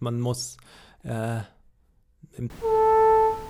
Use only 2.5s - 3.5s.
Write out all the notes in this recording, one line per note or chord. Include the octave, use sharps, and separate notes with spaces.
A4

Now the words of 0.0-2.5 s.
man muss äh, im